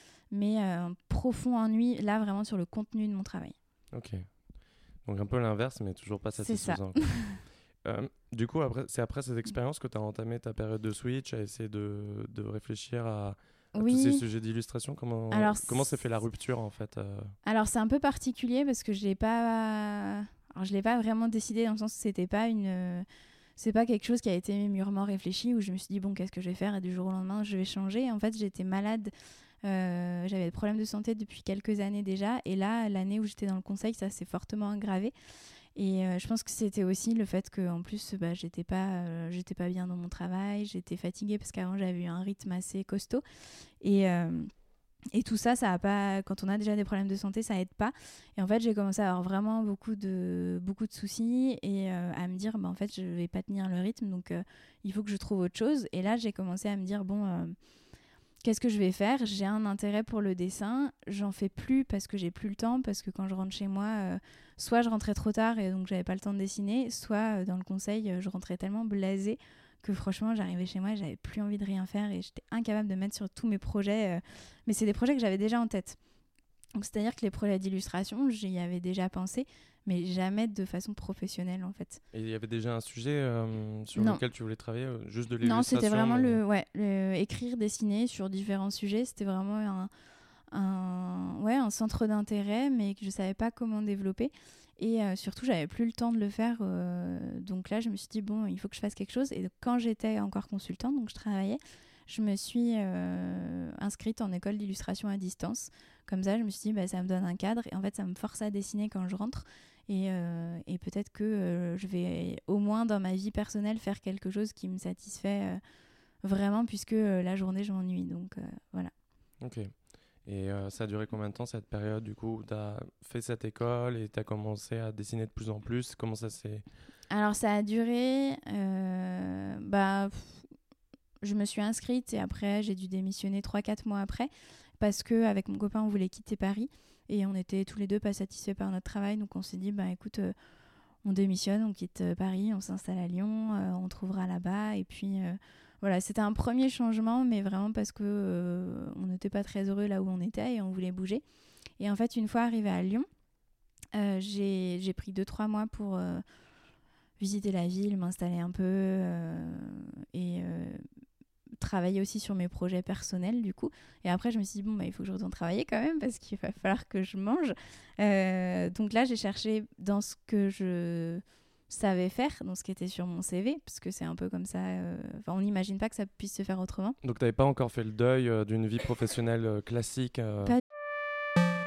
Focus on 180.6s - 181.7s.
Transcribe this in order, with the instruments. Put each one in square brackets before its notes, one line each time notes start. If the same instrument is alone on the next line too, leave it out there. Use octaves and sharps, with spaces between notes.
[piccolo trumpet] D5
[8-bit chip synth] F3